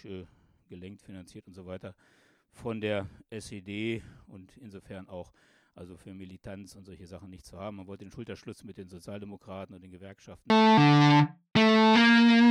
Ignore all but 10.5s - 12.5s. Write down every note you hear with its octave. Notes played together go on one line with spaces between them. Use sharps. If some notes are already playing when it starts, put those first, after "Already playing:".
Already playing: A3
D3
A3
A#3